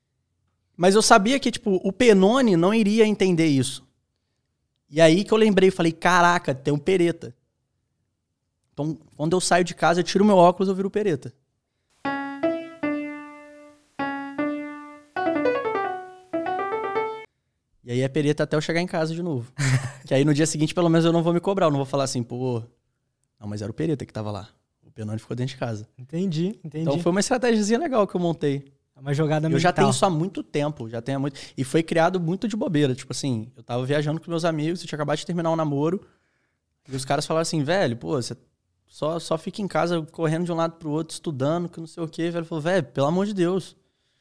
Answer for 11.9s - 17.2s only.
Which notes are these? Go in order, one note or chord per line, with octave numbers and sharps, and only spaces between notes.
C#4
E4
D4
C#4
D4
F#4
E4
D4
B4
C#5
A4
G4
F#4
E4
F#4
G4
A4
G4
A4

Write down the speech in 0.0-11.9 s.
Mas eu sabia que, tipo, o Penone não iria entender isso. E aí que eu lembrei, falei, caraca, tem um pereta. Então, quando eu saio de casa, eu tiro meu óculos, eu viro pereta.